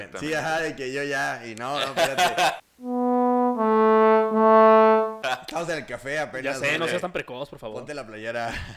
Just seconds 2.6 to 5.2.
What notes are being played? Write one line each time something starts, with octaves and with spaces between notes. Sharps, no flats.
B3
A3
A3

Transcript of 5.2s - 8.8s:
Estamos en el café Ya apenas. sé, no seas tan precoz, por favor. Ponte la playera.